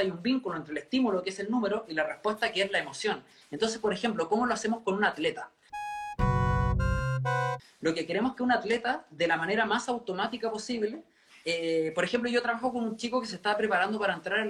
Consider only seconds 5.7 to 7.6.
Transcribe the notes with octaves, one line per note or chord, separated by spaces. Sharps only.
G#5
F#1 B1 F#4 B4
C5 F6
C3
B4 C5 F#5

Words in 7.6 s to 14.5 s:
Lo que queremos que un atleta, de la manera más automática posible, eh, por ejemplo, yo trabajo con un chico que se está preparando para entrar en